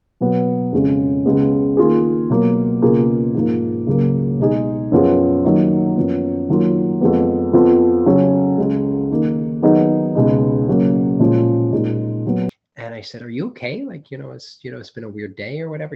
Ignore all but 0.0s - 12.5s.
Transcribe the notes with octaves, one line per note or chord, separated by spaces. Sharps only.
B2 F#3 B3
F2 C#3 G#3 C#4
C#2 C#3 G#3 B3
D#3 A#3 F4 G#4
B2 F#3 A#3
C#2 B2 A#3 F4 G#4
G#2 F3 A#3
C#2 C#3 F#3 A#3
B2 G#3 D#4 G#4
F#2 F3 B3 F4 G#4
D#3 F#3 A#3 D#4
F#2 F3 B3
D#3 F#3 A#3 F4
F2 F3 G#3 B3
F2 F3 B3 F4
C#3 F#3 C#4
C#2 C#3 G#3
D#3 A#3 D#4
D#3 F#3 B3 D#4 G#4
C#2 B2 G#3 D#4
C#3 F#3 A#3
A#2 F3 G#3 C#4 F4
A#2 G#3 D#4
F#3 B3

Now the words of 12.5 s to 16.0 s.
and i said are you okay? Like you know it's you know it's been a weird day or whatever.